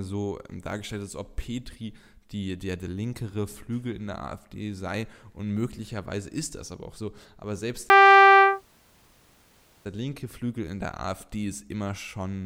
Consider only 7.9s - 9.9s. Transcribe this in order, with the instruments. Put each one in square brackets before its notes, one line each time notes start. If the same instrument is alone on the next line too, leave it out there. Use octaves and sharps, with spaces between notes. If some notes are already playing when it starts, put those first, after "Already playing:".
Already playing: [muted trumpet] G4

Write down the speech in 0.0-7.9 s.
so dargestellt, als ob Petri die, der, der linkere Flügel in der AfD sei und möglicherweise ist das aber auch so. Aber selbst